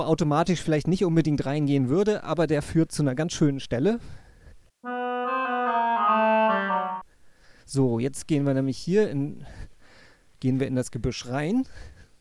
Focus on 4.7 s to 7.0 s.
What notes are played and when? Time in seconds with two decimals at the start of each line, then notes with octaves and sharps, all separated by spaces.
4.85 B3
5.26 C4
5.46 B3
5.66 A#3
5.97 G#3
6.08 A3
6.48 G3
6.69 F#3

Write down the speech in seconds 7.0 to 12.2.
So, jetzt gehen wir nämlich hier in, gehen wir in das Gebüsch rein,